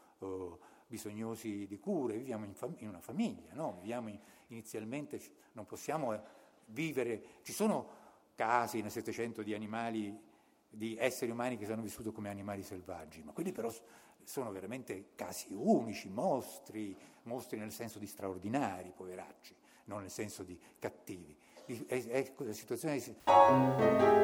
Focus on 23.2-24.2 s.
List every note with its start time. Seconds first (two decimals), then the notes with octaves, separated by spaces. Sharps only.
23.27 C#5 E5 F#5 G#5 A#5
23.48 C3
23.79 A3 D#5
23.99 G4 G#4 E5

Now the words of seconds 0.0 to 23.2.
Eh, bisognosi di cure, viviamo in, fam- in una famiglia, no? viviamo in, inizialmente, non possiamo vivere, ci sono casi nel Settecento di animali, di esseri umani che hanno vissuto come animali selvaggi, ma quelli però sono veramente casi unici, mostri, mostri nel senso di straordinari, poveracci. Non nel senso di cattivi, è, è situazioni